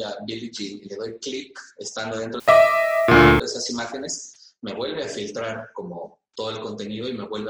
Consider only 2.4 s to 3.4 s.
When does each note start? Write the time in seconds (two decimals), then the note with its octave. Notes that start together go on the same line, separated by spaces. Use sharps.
2.48 D#5 E5 D6
3.08 D2 A#2